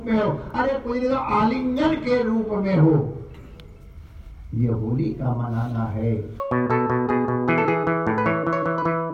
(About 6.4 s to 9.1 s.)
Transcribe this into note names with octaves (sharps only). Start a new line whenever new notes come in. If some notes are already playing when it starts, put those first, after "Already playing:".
Already playing: C#5
B2
B2 A4
B2
B2 G#4
B2
E3 G#4
A4
E3 G#4
E3
A2
B4
E3 C#5
E3
C#5
E3
B4
E3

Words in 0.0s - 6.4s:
में हो, अरे कोई तो आलिंगन के रूप में हो। ये होली का मनाना है,